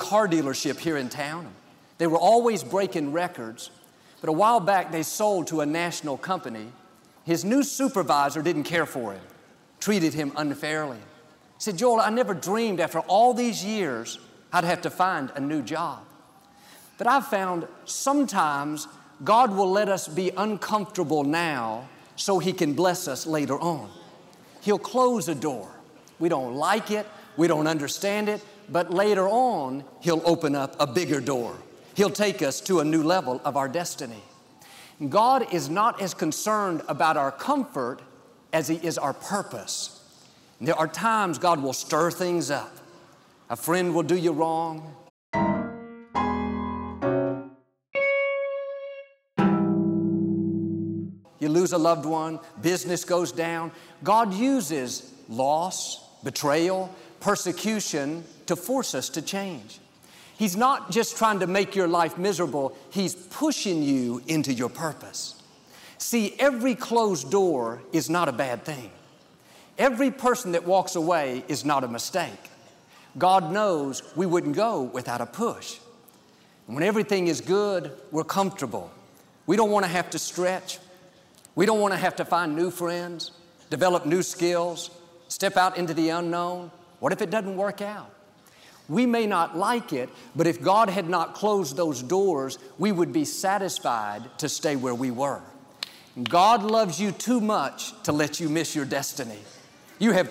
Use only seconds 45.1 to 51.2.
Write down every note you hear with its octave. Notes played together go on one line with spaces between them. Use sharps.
G1 C#2 D#3 E4 A#5 B6
A#3
E1 G#3 B3 G#5 B5 C6
C3 C#4 F#4
C#5
G#2 E3 G3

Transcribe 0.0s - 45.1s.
car dealership here in town. They were always breaking records, but a while back they sold to a national company. His new supervisor didn't care for him, treated him unfairly. He said, Joel, I never dreamed after all these years I'd have to find a new job. But I've found sometimes God will let us be uncomfortable now so He can bless us later on. He'll close a door. We don't like it, we don't understand it, but later on, He'll open up a bigger door. He'll take us to a new level of our destiny. God is not as concerned about our comfort as He is our purpose. There are times God will stir things up. A friend will do you wrong,